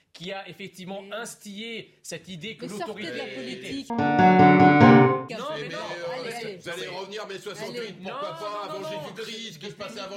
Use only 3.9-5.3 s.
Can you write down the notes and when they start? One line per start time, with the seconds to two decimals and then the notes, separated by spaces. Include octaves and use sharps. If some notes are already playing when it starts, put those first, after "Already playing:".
Already playing: A#3
3.98 D3
4.19 F#3
4.39 D3
4.60 D3
4.80 C3 A#3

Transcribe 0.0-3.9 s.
qui a effectivement instillé cette idée que l'autorité de la politique.